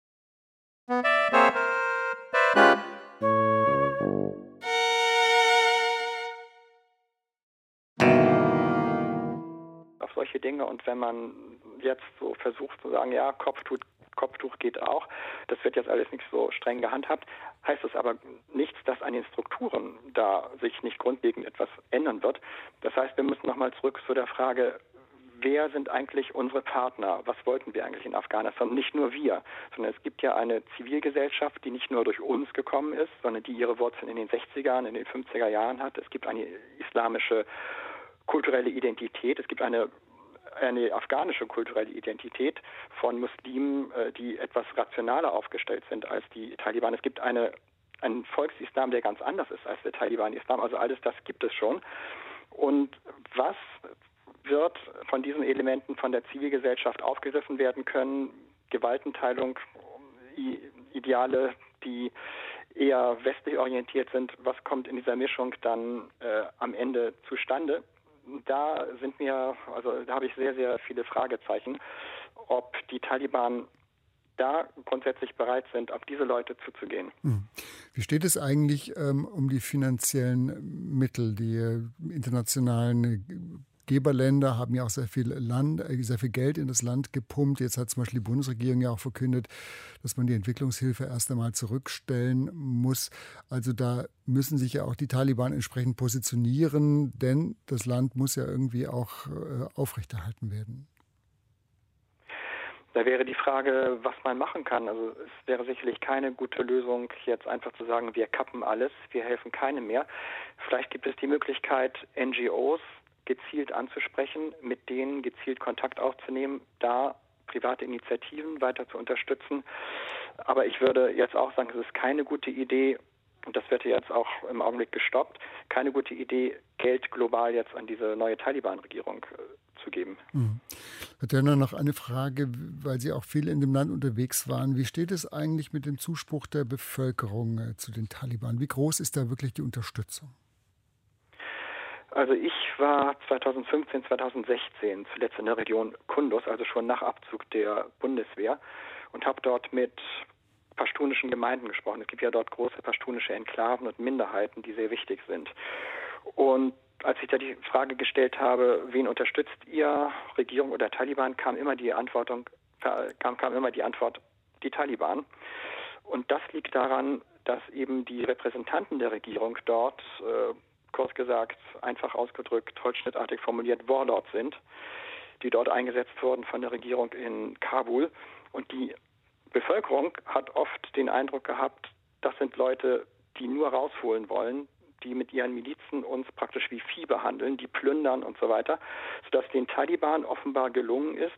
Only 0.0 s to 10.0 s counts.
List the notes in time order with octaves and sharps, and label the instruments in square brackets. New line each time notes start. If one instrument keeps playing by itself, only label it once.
[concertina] B3
D5 E5
A#3 C4 G#4 C5 C#5 E5
A#4 C5
B4 C5 D5 E5
G#3 C#4 F4 G4 B4 F#6
[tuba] A2 [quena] C#5
[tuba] C#2
G1
[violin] A#4 F#5
[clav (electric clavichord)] G1 B2 [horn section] D#3 A#3 [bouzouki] E3 E4 A4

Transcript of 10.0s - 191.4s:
auf solche Dinge. Und wenn man jetzt so versucht zu sagen, ja, Kopftuch, Kopftuch geht auch, das wird jetzt alles nicht so streng gehandhabt, heißt es aber nichts, dass an den Strukturen da sich nicht grundlegend etwas ändern wird. Das heißt, wir müssen nochmal zurück zu der Frage, wer sind eigentlich unsere Partner? Was wollten wir eigentlich in Afghanistan? Nicht nur wir, sondern es gibt ja eine Zivilgesellschaft, die nicht nur durch uns gekommen ist, sondern die ihre Wurzeln in den 60er, in den 50er Jahren hat. Es gibt eine islamische kulturelle Identität. Es gibt eine eine afghanische kulturelle Identität von Muslimen, äh, die etwas rationaler aufgestellt sind als die Taliban. Es gibt eine, einen Volksislam, der ganz anders ist als der Taliban-Islam. Also alles das gibt es schon. Und was wird von diesen Elementen von der Zivilgesellschaft aufgegriffen werden können. Gewaltenteilung, Ideale, die eher westlich orientiert sind, was kommt in dieser Mischung dann äh, am Ende zustande? Da sind mir, also da habe ich sehr, sehr viele Fragezeichen, ob die Taliban da grundsätzlich bereit sind, auf diese Leute zuzugehen. Hm. Wie steht es eigentlich ähm, um die finanziellen Mittel, die internationalen Geberländer haben ja auch sehr viel Land, äh, sehr viel Geld in das Land gepumpt. Jetzt hat zum Beispiel die Bundesregierung ja auch verkündet, dass man die Entwicklungshilfe erst einmal zurückstellen muss. Also da müssen sich ja auch die Taliban entsprechend positionieren, denn das Land muss ja irgendwie auch äh, aufrechterhalten werden. Da wäre die Frage, was man machen kann. Also es wäre sicherlich keine gute Lösung, jetzt einfach zu sagen, wir kappen alles, wir helfen keinem mehr. Vielleicht gibt es die Möglichkeit, NGOs gezielt anzusprechen, mit denen gezielt Kontakt aufzunehmen, da private Initiativen weiter zu unterstützen. Aber ich würde jetzt auch sagen, es ist keine gute Idee, und das wird jetzt auch im Augenblick gestoppt, keine gute Idee, Geld global jetzt an diese neue Taliban-Regierung äh, zu geben. Mhm. Herr Dörner, noch eine Frage, weil Sie auch viel in dem Land unterwegs waren. Wie steht es eigentlich mit dem Zuspruch der Bevölkerung äh, zu den Taliban? Wie groß ist da wirklich die Unterstützung? Also ich war 2015, 2016 zuletzt in der Region Kundus, also schon nach Abzug der Bundeswehr und habe dort mit pashtunischen Gemeinden gesprochen. Es gibt ja dort große pashtunische Enklaven und Minderheiten, die sehr wichtig sind. Und als ich da die Frage gestellt habe, wen unterstützt ihr, Regierung oder Taliban, kam immer die Antwort, kam, kam immer die Antwort, die Taliban. Und das liegt daran, dass eben die Repräsentanten der Regierung dort äh, kurz gesagt, einfach ausgedrückt, holzschnittartig formuliert, Warlords sind, die dort eingesetzt wurden von der Regierung in Kabul. Und die Bevölkerung hat oft den Eindruck gehabt, das sind Leute, die nur rausholen wollen, die mit ihren Milizen uns praktisch wie Vieh behandeln, die plündern und so weiter, sodass den Taliban offenbar gelungen ist,